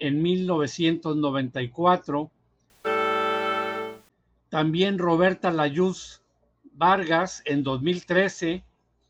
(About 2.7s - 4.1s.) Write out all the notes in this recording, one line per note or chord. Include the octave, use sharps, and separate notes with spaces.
A2 G3 A4